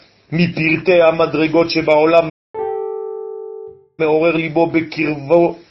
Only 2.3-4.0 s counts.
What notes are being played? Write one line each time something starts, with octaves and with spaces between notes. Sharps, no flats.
G4 A4